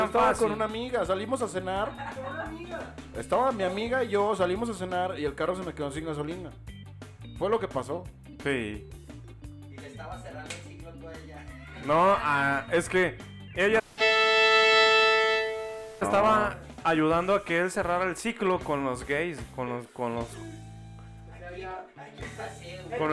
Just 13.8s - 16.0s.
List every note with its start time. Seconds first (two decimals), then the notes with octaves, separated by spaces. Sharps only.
13.99 A4 E5